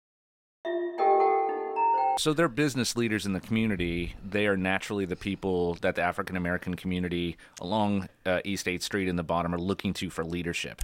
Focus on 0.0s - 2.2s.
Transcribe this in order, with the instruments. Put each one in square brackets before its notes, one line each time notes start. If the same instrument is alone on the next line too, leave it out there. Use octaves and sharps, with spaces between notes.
[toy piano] F4 E5
G4 A4 A#4 D#5 G5 G#5
A4 F#5 G5 A5
D#4
A#5
C5 G5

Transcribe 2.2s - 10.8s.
So they're business leaders in the community. They are naturally the people that the African American community along uh, East 8th Street in the bottom are looking to for leadership.